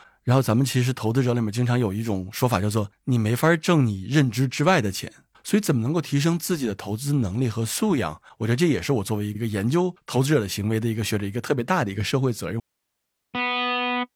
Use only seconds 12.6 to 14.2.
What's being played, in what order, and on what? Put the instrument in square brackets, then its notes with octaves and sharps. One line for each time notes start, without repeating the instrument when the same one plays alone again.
[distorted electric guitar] B3